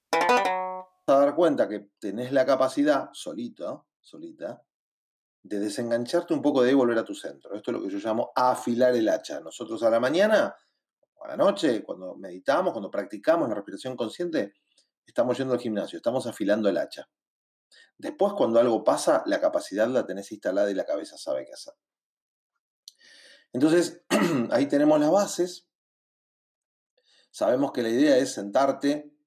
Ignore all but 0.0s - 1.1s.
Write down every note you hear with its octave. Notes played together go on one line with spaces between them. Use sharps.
E3
F3
B3
G3
F#3